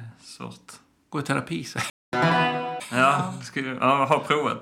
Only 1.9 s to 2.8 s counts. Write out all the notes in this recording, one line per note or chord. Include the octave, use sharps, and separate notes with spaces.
B2
E3
B3